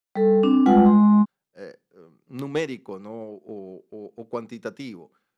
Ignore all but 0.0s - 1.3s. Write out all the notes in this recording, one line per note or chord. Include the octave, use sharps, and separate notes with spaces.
G3 A4
C4 D4
G3 G#3 F4 B4 F#5
G#3 C6